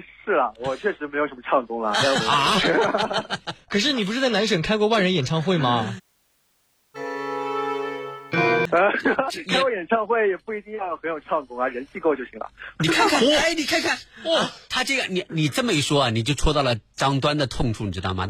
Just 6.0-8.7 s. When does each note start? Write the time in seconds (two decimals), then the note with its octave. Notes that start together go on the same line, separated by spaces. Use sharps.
6.96 C#3 A4 B4
8.33 B2 E3 F4 A#4 B5 F#6 G6 D7